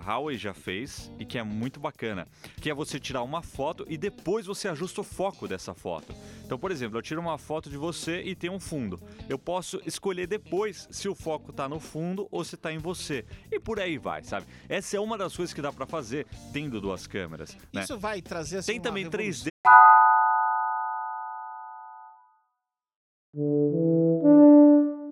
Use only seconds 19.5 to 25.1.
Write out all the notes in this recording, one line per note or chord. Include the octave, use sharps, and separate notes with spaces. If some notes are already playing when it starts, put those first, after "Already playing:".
F#5 A5 B5 D#6 F#6
D3
E3
D4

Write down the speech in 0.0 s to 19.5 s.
Huawei já fez e que é muito bacana, que é você tirar uma foto e depois você ajusta o foco dessa foto. Então, por exemplo, eu tiro uma foto de você e tem um fundo. Eu posso escolher depois se o foco está no fundo ou se está em você. E por aí vai, sabe? Essa é uma das coisas que dá para fazer tendo duas câmeras. Né? Isso vai trazer assim, Tem também revolução.